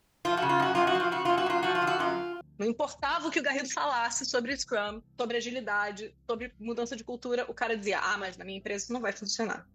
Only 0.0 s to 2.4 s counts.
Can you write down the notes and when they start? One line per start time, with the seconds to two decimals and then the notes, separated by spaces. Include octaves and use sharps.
0.25 F3 F4
0.37 C#3 F#4
0.49 F4
0.60 F#2 F#4
0.75 F#2 F4
0.87 F#4
0.95 F3
1.00 F4
1.11 C#3 F#4
1.25 F#2 F4
1.38 F#4
1.46 F#2 F4
1.63 F3 F#4
1.75 F4
1.82 D3
1.87 F#4
1.99 F#2 F4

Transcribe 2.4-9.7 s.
Não importava o que o Garrido falasse sobre Scrum, sobre agilidade, sobre mudança de cultura, o cara dizia: Ah, mas na minha empresa isso não vai funcionar.